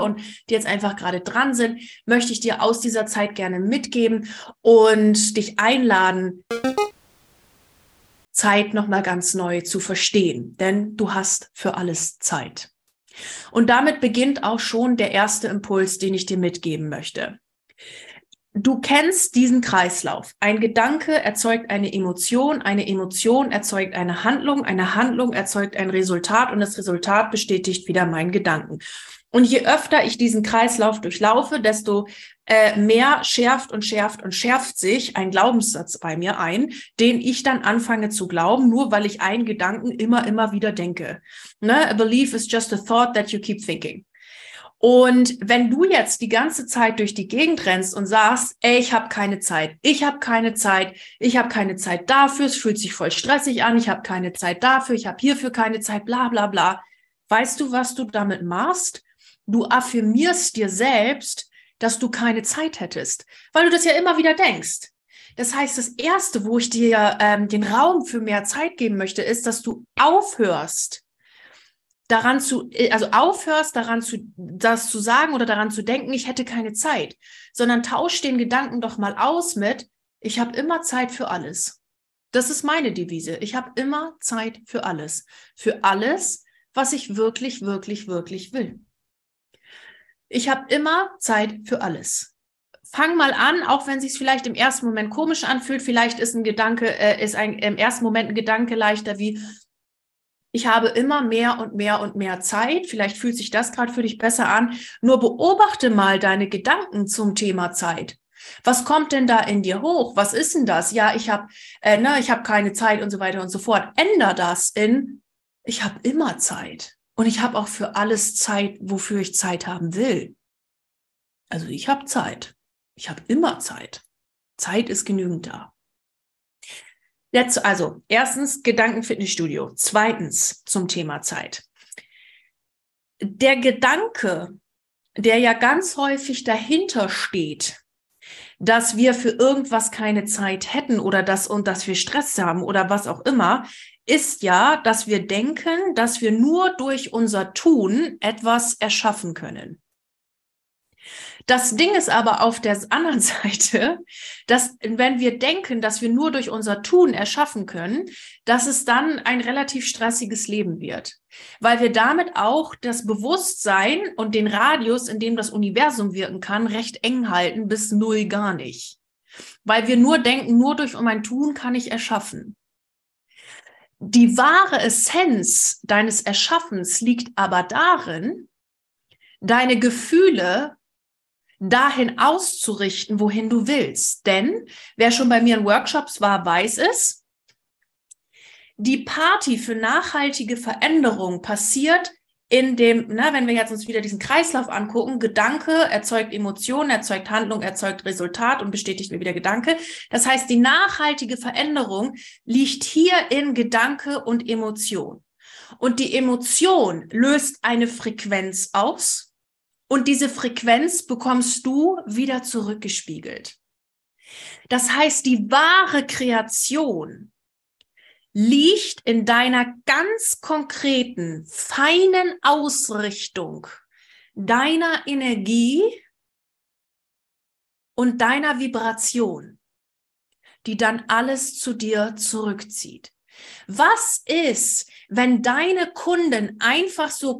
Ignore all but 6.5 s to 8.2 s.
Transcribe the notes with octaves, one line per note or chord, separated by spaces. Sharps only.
A#3
C4
G#4